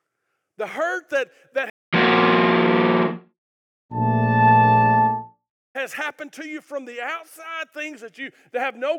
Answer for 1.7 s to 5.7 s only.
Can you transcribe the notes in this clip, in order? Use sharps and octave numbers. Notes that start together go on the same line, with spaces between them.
F3 A#3 F#4
A#1 A#2 A3 D5 A5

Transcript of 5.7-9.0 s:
has happened to you from the outside, things that you that have no